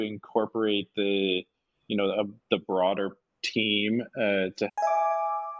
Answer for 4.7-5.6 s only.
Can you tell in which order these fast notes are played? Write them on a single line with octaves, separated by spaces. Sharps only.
G#5 E5 D6